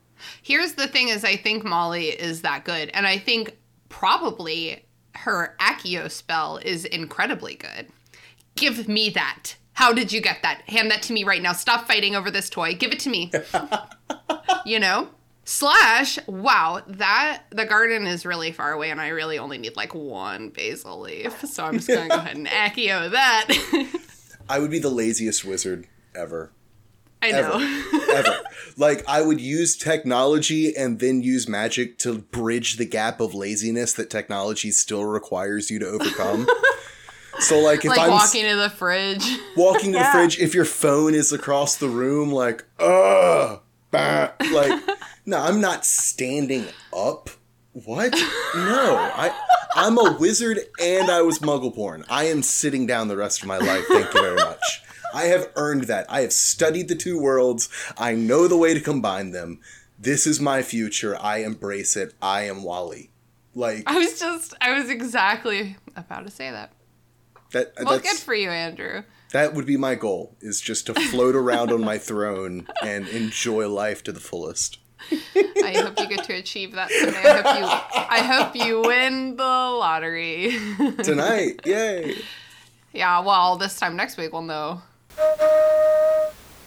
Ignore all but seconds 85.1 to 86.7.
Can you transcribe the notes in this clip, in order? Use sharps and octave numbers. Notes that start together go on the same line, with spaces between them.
D#5
D#5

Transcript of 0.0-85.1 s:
Here's the thing: is I think Molly is that good, and I think probably her Accio spell is incredibly good. Give me that. How did you get that? Hand that to me right now. Stop fighting over this toy. Give it to me. you know. Slash, wow, that the garden is really far away, and I really only need like one basil leaf. So I'm just gonna go ahead and accio that. I would be the laziest wizard ever. I know. Ever. like, I would use technology and then use magic to bridge the gap of laziness that technology still requires you to overcome. so, like, if like I'm walking to the fridge. walking to Yeah. the fridge, if your phone is across the room, like, ugh, bah, like, no, I'm not standing up. What? No, I, I'm a wizard and I was muggle born. I am sitting down the rest of my life. Thank you very much. I have earned that. I have studied the two worlds. I know the way to combine them. This is my future. I embrace it. I am Wally. Like I was just, I was exactly about to say that. that. Well, good for you, Andrew. That would be my goal: is just to float around on my throne and enjoy life to the fullest. I hope you get to achieve that someday. I hope you, I hope you win the lottery. Tonight, yay! yeah, well, this time next week we'll know.